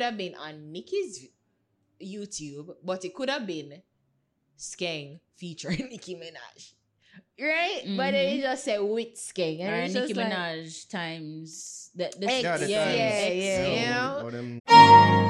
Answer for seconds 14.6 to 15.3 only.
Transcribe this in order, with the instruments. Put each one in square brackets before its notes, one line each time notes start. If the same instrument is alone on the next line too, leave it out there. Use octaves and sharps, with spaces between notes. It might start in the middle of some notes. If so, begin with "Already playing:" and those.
[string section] G#2 D#3 F#3 A#3 C#4 A#4